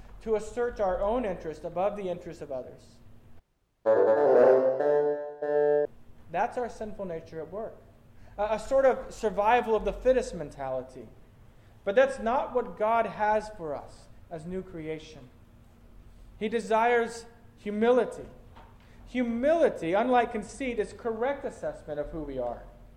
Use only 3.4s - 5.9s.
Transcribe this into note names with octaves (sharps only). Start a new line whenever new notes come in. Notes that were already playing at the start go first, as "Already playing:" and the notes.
A2
G2
A2
D3
C3
B2
C3
D3
D3